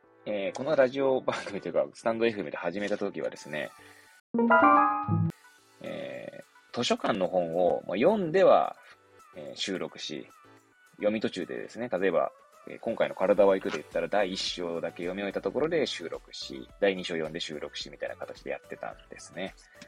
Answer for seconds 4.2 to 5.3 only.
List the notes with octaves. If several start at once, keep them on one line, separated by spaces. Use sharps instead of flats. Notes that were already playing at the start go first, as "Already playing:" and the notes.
A#3 A#4
E5 G#5 B5 D#6 F6
D4 G5 C6 D6
G#5 D#6
G#2 E3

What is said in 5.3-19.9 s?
えー、図書館の本を読んでは、えー、収録し、読み途中でですね、例えば、え今回の体は行くで言ったら第1章だけ読み終えたところで収録し、第2章読んで収録しみたいな形でやってたんですね。